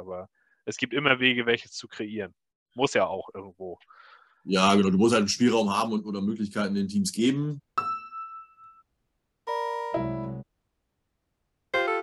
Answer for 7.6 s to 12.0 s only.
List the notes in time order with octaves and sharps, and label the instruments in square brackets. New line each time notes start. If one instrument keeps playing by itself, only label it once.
[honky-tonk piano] E6
[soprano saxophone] A#4 [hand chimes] D5 B5
[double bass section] C2 F#3 G#3 [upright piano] E4
[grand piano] F4 G4 [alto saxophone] C5
[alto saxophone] A4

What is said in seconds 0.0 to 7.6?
Aber es gibt immer Wege, welches zu kreieren. Muss ja auch irgendwo. Ja, genau. Du musst halt einen Spielraum haben und oder Möglichkeiten den Teams geben.